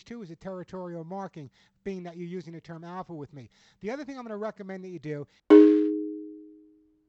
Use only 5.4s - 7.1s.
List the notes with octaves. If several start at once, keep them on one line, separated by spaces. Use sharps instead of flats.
D#4 G#4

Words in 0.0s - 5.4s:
too as a territorial marking, being that you're using the term alpha with me. The other thing I'm going to recommend that you do